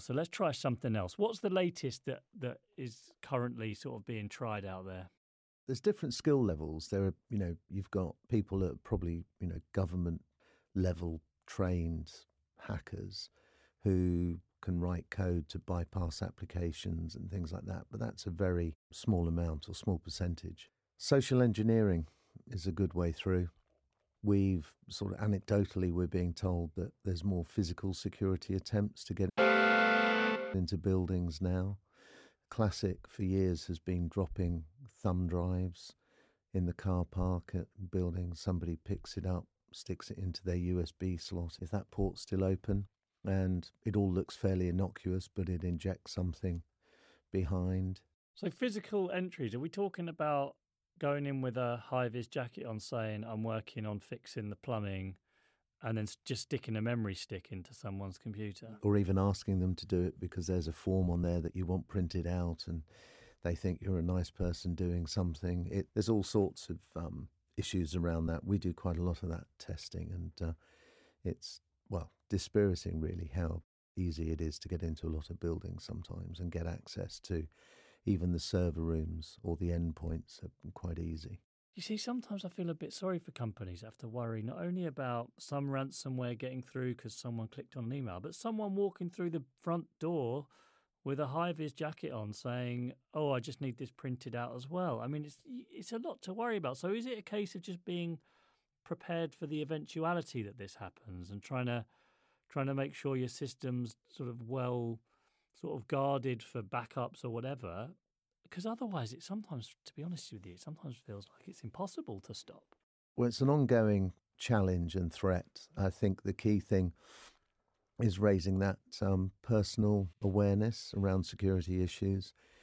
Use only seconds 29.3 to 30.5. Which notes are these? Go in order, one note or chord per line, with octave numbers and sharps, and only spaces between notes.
G3 A3 B3 G4 C5 F5